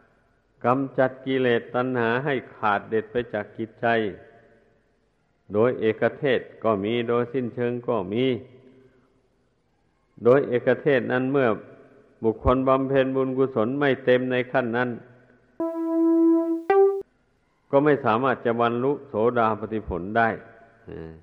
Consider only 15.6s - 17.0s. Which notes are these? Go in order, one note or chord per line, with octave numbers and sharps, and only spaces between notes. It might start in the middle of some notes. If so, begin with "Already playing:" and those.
Already playing: E4
G4